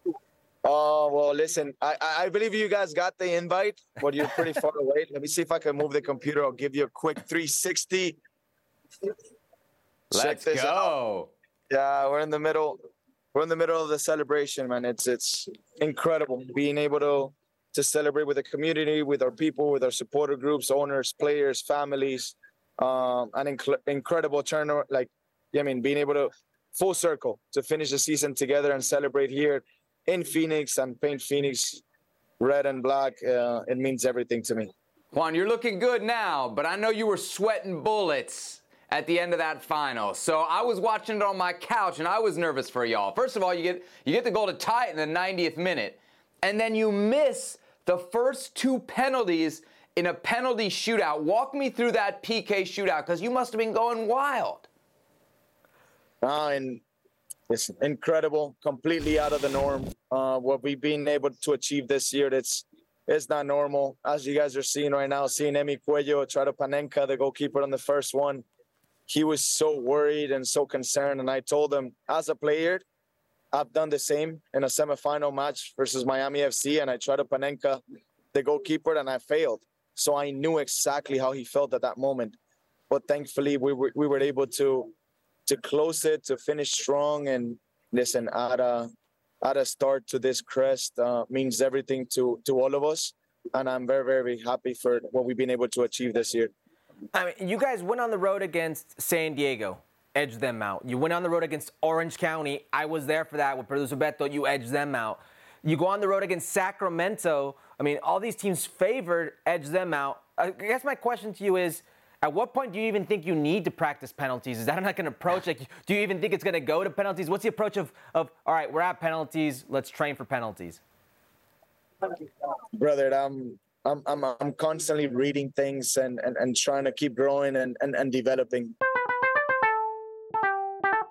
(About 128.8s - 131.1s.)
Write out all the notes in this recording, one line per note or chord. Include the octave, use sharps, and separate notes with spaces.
C5
B4
B4
C5
D5
C5
A4
A4
G4
G4
A4